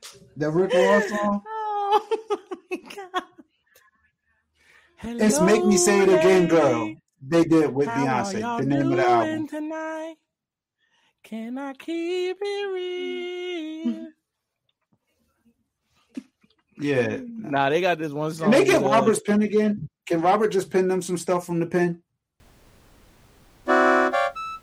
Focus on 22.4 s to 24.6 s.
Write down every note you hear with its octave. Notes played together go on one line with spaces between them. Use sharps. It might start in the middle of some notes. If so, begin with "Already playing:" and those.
C4 E4 F#4 D5
C#5 D5 F5 G5
E6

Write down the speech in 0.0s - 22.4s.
the Rick Ross song. Oh my God. It's "Make Me Say It Again, Girl." They did with How Beyonce. y'all The name of the doing album. Tonight? Can I keep it real? Yeah. nah, they got this one song. Can they get Robert's pen again? Can Robert just pin them some stuff from the pen,